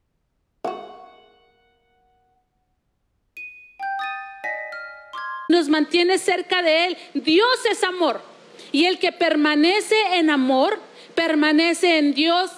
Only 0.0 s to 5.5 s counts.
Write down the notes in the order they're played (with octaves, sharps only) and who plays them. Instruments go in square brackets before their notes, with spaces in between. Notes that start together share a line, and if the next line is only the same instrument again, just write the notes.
[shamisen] G#3 F#4 [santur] F#5
[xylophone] D#7
G5 G6
D#6 A6 D#7
D5 D#5 F#5 G#5 A#6 B6
F6
C6 D6 F6 G#6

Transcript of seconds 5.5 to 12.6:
nos mantiene cerca de Él. Dios es amor y el que permanece en amor, permanece en Dios